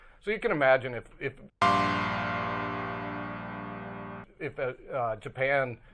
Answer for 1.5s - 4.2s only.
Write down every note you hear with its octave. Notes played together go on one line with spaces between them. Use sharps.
A#1 G2 F5 C6 D6